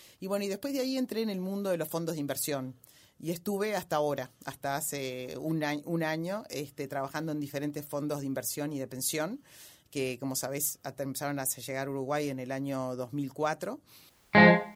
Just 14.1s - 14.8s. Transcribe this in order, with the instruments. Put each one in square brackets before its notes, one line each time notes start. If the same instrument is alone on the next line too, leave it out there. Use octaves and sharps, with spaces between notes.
[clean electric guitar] F3 G#3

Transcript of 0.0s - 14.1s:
Y bueno, y después de ahí entré en el mundo de los fondos de inversión. Y estuve hasta ahora, hasta hace un año, este, trabajando en diferentes fondos de inversión y de pensión, que como sabés empezaron a llegar a Uruguay en el año 2004.